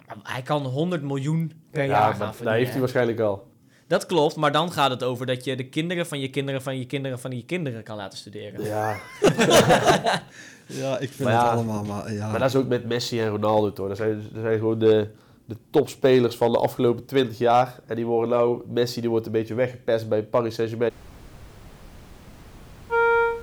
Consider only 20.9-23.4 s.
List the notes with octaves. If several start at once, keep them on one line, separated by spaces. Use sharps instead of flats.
A#4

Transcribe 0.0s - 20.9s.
Maar Hij kan 100 miljoen per Ja, jaar gaan verdienen. heeft hij waarschijnlijk al. Dat klopt, maar dan gaat het over dat je de kinderen van je kinderen van je kinderen van je kinderen kan laten studeren. Ja, Ja, ik vind Maar het ja, allemaal, maar ja. maar dat is ook met Messi en Ronaldo toch. Dat zijn, dat zijn gewoon de, de topspelers van de afgelopen 20 jaar. En die worden nou, Messi die wordt een beetje weggepest bij Paris Saint-Germain.